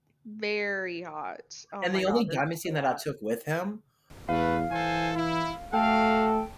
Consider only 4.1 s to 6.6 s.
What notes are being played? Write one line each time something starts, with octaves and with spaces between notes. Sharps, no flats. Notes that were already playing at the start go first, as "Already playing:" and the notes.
E2 A3 B4 F5
E3 A4 C5 G#5
E4
A3 F#4 A4 F5 G5 A5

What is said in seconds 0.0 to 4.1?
Very hot. Oh and the God, only diamond scene that I took with him